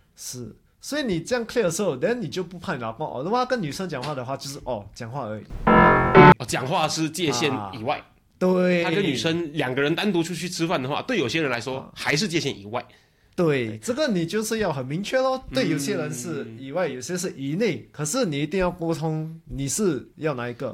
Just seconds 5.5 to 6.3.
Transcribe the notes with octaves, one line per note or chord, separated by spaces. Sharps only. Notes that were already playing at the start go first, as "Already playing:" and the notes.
F1
D3 F#3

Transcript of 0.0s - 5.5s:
是，所以你这样 clear 的时候，等你就不怕你老公哦。如果跟女生讲话的话，就是哦，讲话而已。